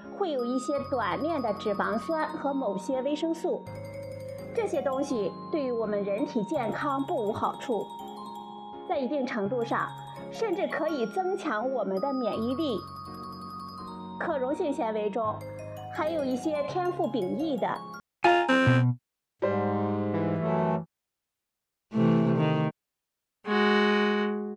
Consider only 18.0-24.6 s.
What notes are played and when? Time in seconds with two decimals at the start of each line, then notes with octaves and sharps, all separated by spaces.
18.24 F4 G#5 A#5
18.49 C4
18.67 B2
19.42 G#2 G3 C5
20.14 E3
20.38 F#2 A3
21.93 C3 E3 A3
22.37 D#3
23.46 G#3 F#4